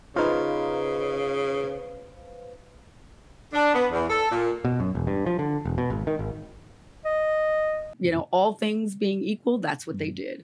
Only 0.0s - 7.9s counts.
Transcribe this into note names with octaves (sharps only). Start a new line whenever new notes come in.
C#3 D#4 F4 B4 C5 F5
D4
B3
E2
A4
A#2
B2
F#2
E1
G2
F3
D3
E1
B2
G#1
D#3
G#1
D#5